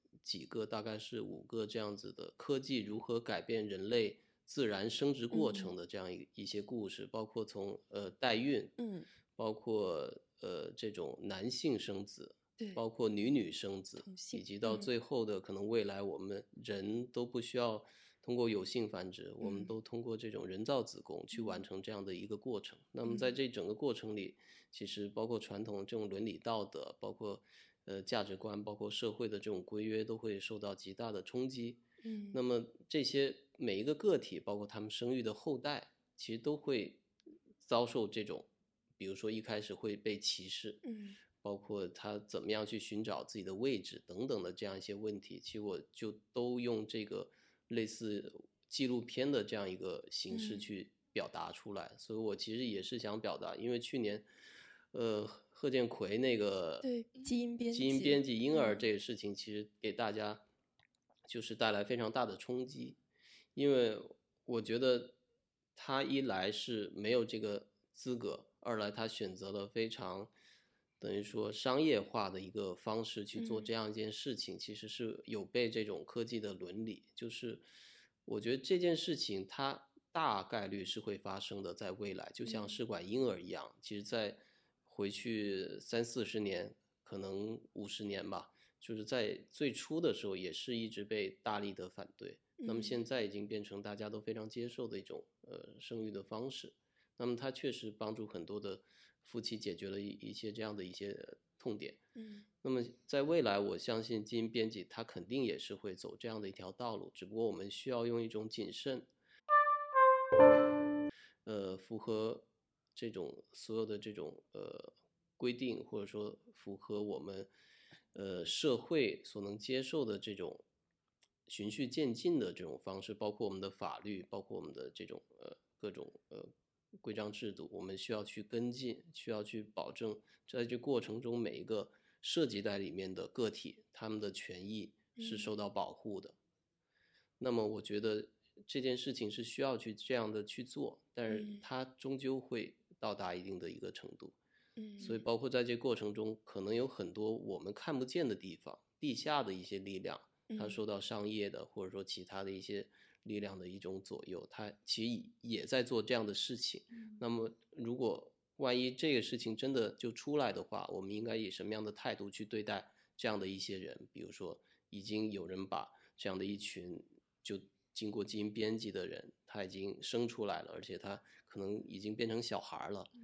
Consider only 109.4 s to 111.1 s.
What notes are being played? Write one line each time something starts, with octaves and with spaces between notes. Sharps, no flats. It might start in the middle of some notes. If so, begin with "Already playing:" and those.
D5
C5
C5
D4 A4 D5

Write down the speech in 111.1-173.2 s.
呃，符合这种所有的这种呃规定，或者说符合我们呃社会所能接受的这种循序渐进的这种方式，包括我们的法律，包括我们的这种呃各种呃。规章制度，我们需要去跟进，需要去保证，在这过程中每一个涉及在里面的个体，他们的权益是受到保护的。那么，我觉得这件事情是需要去这样的去做，但是它终究会到达一定的一个程度。嗯，所以包括在这过程中，可能有很多我们看不见的地方，地下的一些力量，它受到商业的或者说其他的一些。力量的一种左右，他其实也在做这样的事情。那么，如果万一这个事情真的就出来的话，我们应该以什么样的态度去对待这样的一些人？比如说，已经有人把这样的一群就经过基因编辑的人，他已经生出来了，而且他可能已经变成小孩了，